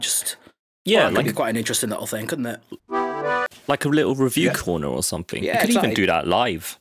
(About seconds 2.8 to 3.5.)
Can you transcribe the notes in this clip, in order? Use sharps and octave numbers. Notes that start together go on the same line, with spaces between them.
B3 E4 G4
D3
B3 B4 D5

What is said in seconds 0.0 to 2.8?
Just Yeah, well, that could like be quite an interesting little thing, couldn't it?